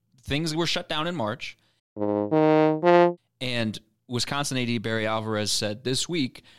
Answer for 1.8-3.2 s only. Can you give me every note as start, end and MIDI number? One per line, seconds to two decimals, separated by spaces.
1.97 2.25 44
2.32 2.76 51
2.83 3.07 53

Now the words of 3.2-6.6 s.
and Wisconsin AD Barry Alvarez said this week